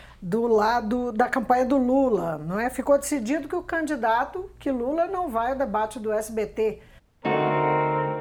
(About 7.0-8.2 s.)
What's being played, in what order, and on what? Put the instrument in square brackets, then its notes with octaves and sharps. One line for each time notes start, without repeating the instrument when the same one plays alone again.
[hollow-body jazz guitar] D2 A3 [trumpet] C4 [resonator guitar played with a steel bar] D#4 F#4 [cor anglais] A#4